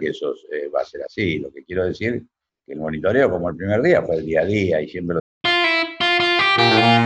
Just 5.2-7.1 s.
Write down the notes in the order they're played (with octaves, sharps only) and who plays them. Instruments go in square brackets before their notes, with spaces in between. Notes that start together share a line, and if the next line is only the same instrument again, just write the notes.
[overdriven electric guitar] F4
E4
F4
F4
G4
[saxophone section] A#2 [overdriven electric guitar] G4
[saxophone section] A2
[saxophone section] A#2 [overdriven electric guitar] F4